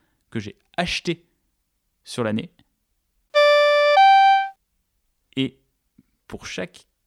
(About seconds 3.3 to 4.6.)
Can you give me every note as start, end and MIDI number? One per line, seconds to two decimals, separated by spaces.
3.35 3.94 74
3.96 4.45 79